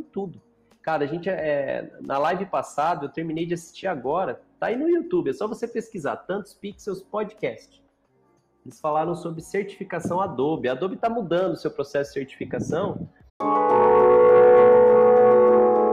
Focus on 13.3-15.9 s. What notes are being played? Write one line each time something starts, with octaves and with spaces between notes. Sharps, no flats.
D3 G#3 C#5
B4
B2 F#3 A3 A4
C#5
B2 F#3 A3 B4
C#5
B2 A3 D5
C#5
B2 A3 B4
A4
B2 F#3 A3 G#4
G#4
B2 F#3 A3 F#4
F#4
A2 G#3
A2 G#3